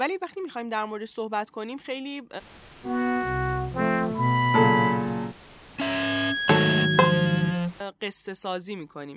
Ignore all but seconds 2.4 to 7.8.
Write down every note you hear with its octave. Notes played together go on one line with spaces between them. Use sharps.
B3 F#4
C2
F3 A3 C4
B2 B5
A#2 C#3 F#3 A4
C#4 E5 G#6
G#2 D#3 F#3 A3 D#4 A4 C#5
F3 C5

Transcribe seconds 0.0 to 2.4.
ولی وقتی می‌خوایم در مورد صحبت کنیم خیلی